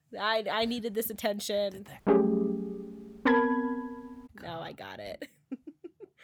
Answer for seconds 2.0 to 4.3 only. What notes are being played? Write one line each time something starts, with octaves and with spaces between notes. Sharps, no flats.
F#3 G3 A3 C#4 G4 G#4
B3 C4 A#4 A5 B5 G#6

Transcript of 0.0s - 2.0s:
I I needed this attention.